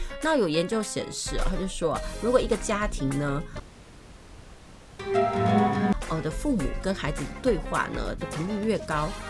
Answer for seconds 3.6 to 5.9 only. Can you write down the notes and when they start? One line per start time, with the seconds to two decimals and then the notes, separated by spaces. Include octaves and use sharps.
4.99 G4
5.14 A#3 E5 F5
5.33 F#2 A2
5.46 G#3 B3 F#4
5.58 C#3
5.73 G3 G#3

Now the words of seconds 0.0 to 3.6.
那有研究显示啊，他就说，如果一个家庭呢，